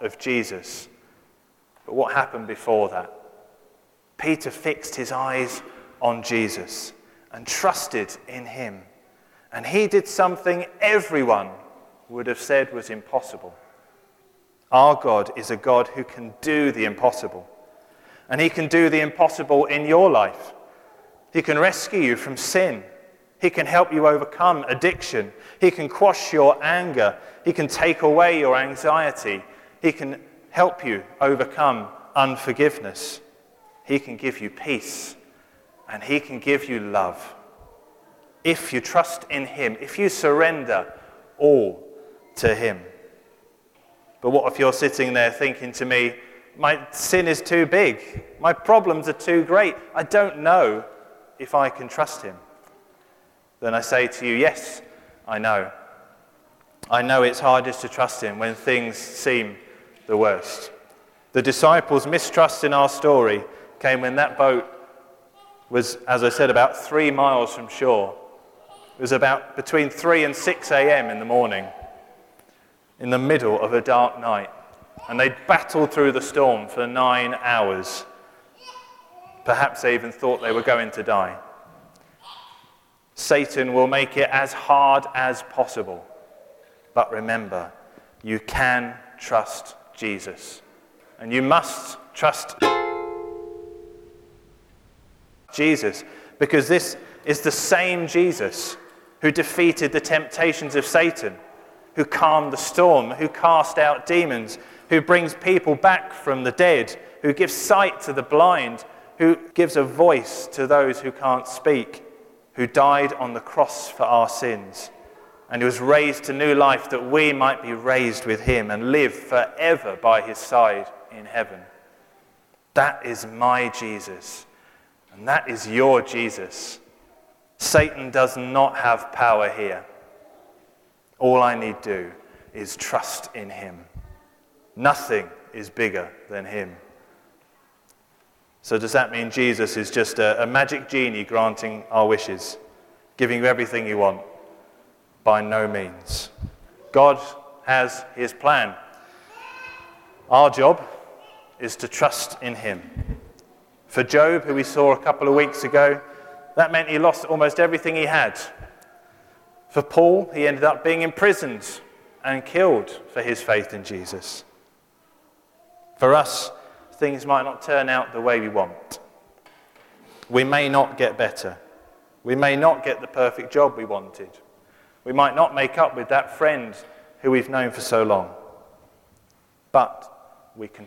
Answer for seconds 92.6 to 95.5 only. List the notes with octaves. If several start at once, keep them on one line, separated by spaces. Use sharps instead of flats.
F4 G#4 A4 C5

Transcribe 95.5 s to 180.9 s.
Jesus because this is the same Jesus who defeated the temptations of Satan, who calmed the storm, who cast out demons, who brings people back from the dead, who gives sight to the blind, who gives a voice to those who can't speak, who died on the cross for our sins, and who was raised to new life that we might be raised with him and live forever by his side in heaven. That is my Jesus, and that is your Jesus. Satan does not have power here. All I need do is trust in him. Nothing is bigger than him. So, does that mean Jesus is just a, a, magic genie granting our wishes, giving you everything you want? By no means. God has his plan. Our job is to trust in him. For Job, who we saw a couple of weeks ago, that meant he lost almost everything he had. For Paul, he ended up being imprisoned and killed for his faith in Jesus. For us, things might not turn out the way we want. We may not get better. We may not get the perfect job we wanted. We might not make up with that friend who we've known for so long. But we can